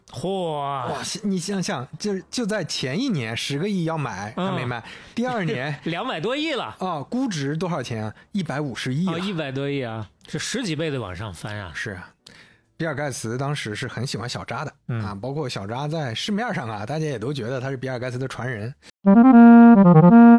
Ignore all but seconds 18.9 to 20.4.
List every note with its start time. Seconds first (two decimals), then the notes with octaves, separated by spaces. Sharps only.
19.06 G3
19.15 A#3
19.24 C4
19.33 A#3
19.76 G3
19.84 F3
19.94 D#3
20.02 F3
20.10 A#3